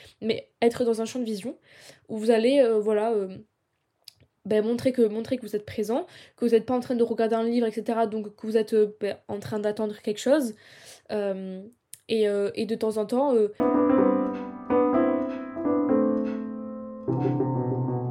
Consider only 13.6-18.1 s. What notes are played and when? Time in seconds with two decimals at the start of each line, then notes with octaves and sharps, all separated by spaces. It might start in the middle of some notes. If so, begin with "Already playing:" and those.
Already playing: B3 C4 D4 E4
13.74 B3 D4
13.89 C4
13.98 G3 B3
14.70 B3 D4
14.93 C4 E4
15.56 E4
15.65 B3 D4
15.89 A3 C4
17.08 C3 E3
17.17 D3
17.25 C3
17.40 C3
17.55 B2
17.71 C3
17.88 B2